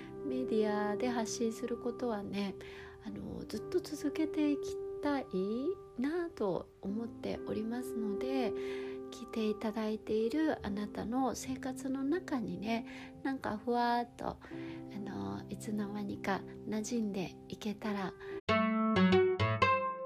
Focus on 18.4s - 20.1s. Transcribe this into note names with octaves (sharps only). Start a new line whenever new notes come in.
A3
F#3
F#4
A2
C5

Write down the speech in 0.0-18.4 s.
メディアで発信することはねあのずっと続けていきたいなと思っておりますので聞いていただいているあなたの生活の中にねなんかふわっとあのいつの間にか馴染んでいけたら